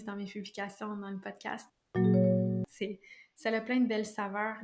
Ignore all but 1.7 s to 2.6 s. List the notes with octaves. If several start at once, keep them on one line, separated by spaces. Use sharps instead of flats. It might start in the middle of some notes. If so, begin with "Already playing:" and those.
A#2 F#3 A#3 F#4
G#4
C#5
C#5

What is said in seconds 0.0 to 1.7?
dans mes publications, dans le podcast.